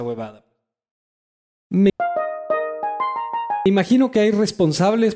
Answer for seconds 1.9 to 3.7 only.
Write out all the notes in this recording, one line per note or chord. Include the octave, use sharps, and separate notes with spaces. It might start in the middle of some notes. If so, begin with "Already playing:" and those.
F5
D#5
D#4 A#4 D#5
G#5
C6
A#5
A#5
G#5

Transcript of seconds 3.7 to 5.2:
imagino que hay responsables